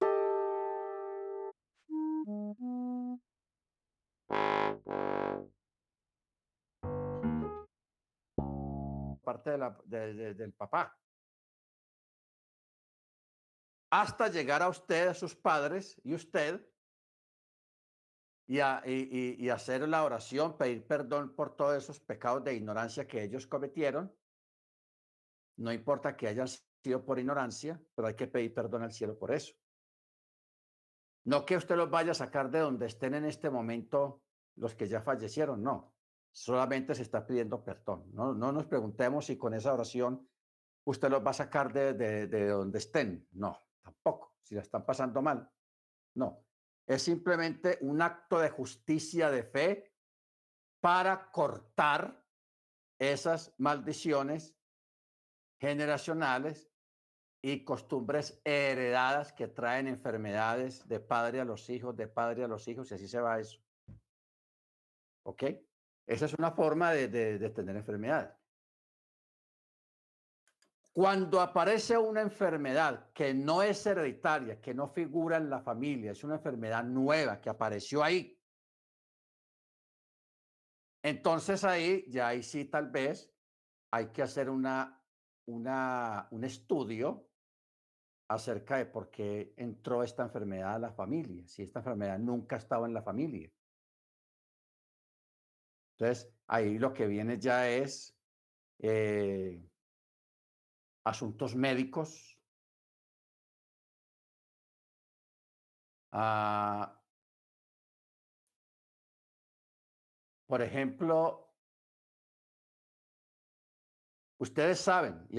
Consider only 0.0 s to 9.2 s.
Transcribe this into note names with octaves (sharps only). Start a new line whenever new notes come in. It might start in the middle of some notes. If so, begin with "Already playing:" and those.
G4 A4 D#5
D#4
G#3
B3
G#1
G1
G1
D#2
G#4
C#2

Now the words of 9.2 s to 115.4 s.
parte del papá hasta llegar a usted, a sus padres y usted, y, y, hacer la oración, pedir perdón por todos esos pecados de ignorancia que ellos cometieron. No importa que hayan sido por ignorancia, pero hay que pedir perdón al cielo por eso. No que usted los vaya a sacar de donde estén en este momento los que ya fallecieron, no. Solamente se está pidiendo perdón. No, no nos preguntemos si con esa oración usted los va a sacar de, de, de donde estén. No, Tampoco, si la están pasando mal. No, es simplemente un acto de justicia de fe para cortar esas maldiciones generacionales y costumbres heredadas que traen enfermedades de padre a los hijos, de padre a los hijos, y así se va eso. ¿Ok? Esa es una forma de, de tener enfermedades. Cuando aparece una enfermedad que no es hereditaria, que no figura en la familia, es una enfermedad nueva que apareció ahí. Entonces ahí, ya ahí sí tal vez hay que hacer una, una, un estudio acerca de por qué entró esta enfermedad a la familia, si esta enfermedad nunca estaba en la familia. Entonces, ahí lo que viene ya es eh, asuntos médicos, ah, por ejemplo, ustedes saben, y